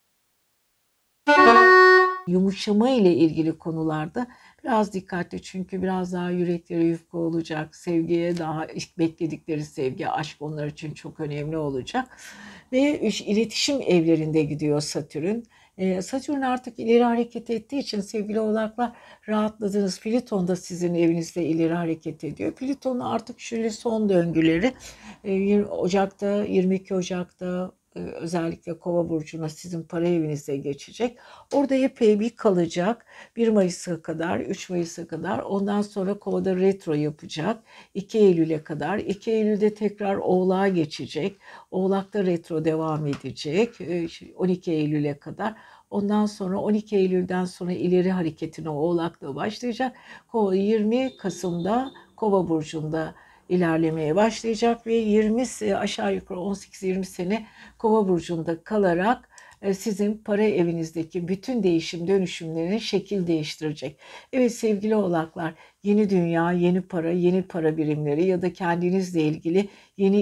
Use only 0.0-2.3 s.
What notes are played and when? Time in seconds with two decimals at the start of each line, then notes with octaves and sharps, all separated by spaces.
1.28 D4
1.37 F#4
1.46 A#3
1.54 F#4